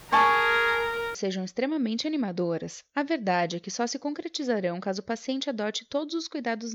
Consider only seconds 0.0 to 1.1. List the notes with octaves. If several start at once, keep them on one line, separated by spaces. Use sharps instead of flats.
G#4 A#4 G#5 A5 C#6